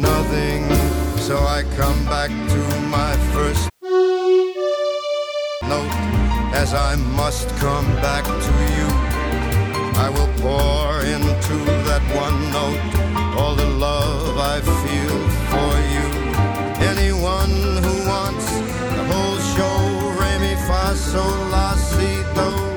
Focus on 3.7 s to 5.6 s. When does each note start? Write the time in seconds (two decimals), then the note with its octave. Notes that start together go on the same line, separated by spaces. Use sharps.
3.81 F#4
4.54 D5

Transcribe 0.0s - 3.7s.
nothing. So I come back to my first